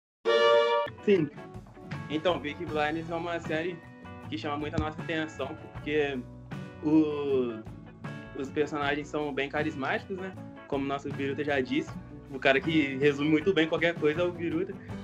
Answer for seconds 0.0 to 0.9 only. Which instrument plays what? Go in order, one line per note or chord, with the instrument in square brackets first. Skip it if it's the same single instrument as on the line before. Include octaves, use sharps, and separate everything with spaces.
[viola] A#4 D5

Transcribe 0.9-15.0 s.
E, sim. Então, Peaky Blinders é uma série que chama muito a nossa atenção, porque o- os personagens são bem carismáticos, né? Como o nosso Biruta já disse. O cara que resume muito bem qualquer coisa é o Biruta.